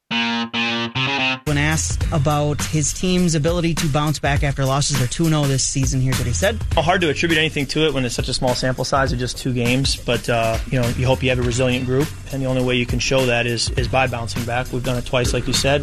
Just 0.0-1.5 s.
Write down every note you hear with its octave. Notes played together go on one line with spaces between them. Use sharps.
A#2
A#2
C3
C#3
C3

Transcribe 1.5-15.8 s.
when asked about his team's ability to bounce back after losses, they're 2 0 this season. Here's what he said. Hard to attribute anything to it when it's such a small sample size of just two games, but uh, you know you hope you have a resilient group, and the only way you can show that is is by bouncing back. We've done it twice, like you said,